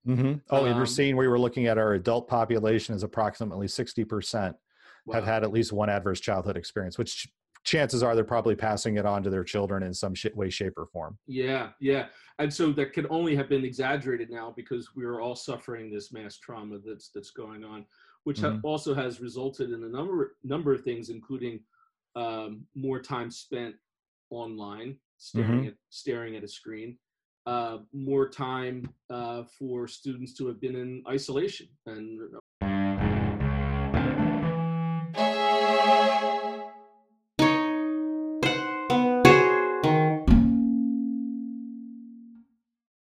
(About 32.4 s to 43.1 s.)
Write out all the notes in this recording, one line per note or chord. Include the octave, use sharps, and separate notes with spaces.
G2
F1 G#2
C#2
D2 A#2 F#3 C4
E3 F3 A3 D4
E3
A3 G#4 C#5 E5
D#4 C#5
C5 F#5
B3
F#4 G#4 C5 C#5
D#3
A#3 C#4